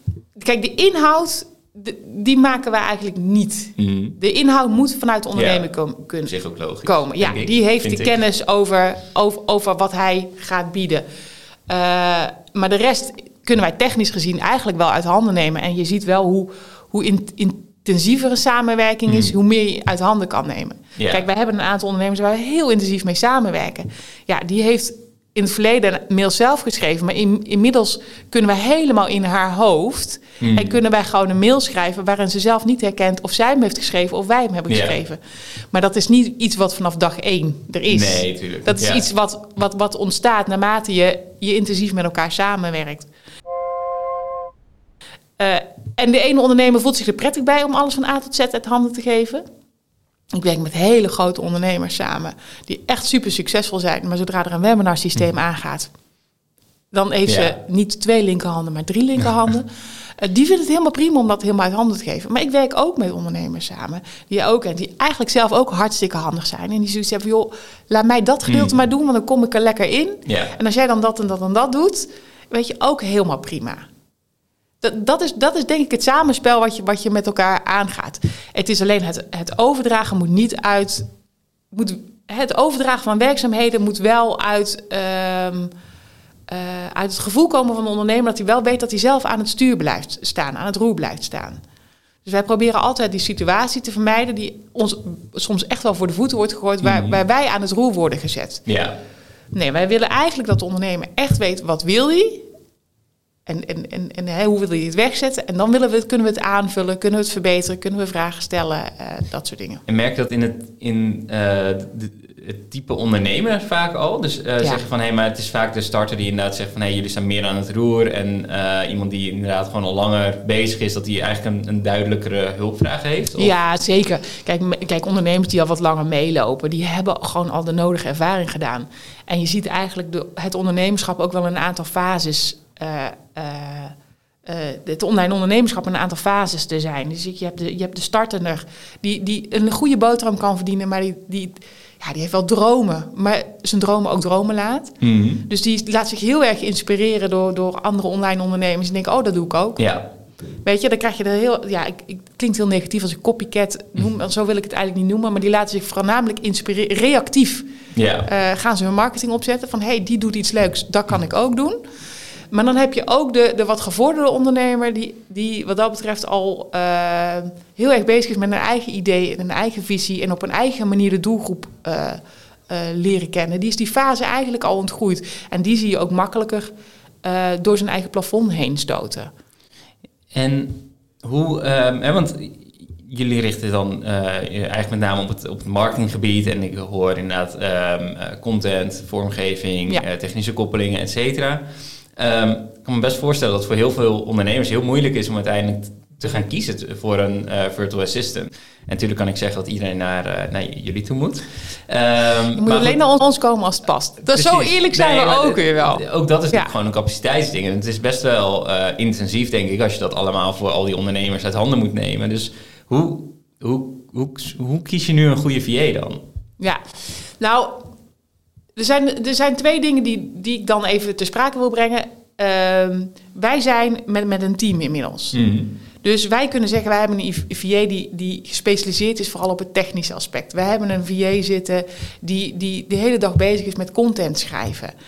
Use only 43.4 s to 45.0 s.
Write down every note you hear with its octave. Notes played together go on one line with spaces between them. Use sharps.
C5 F5 C6